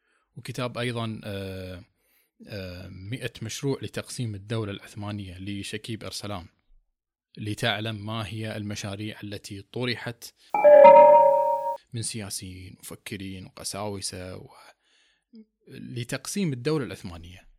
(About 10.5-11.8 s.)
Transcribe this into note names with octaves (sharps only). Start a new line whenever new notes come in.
G#5
D5
C#5
A#5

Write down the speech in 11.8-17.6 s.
من سياسيين مفكرين وقساوسة و... لتقسيم الدولة العثمانية.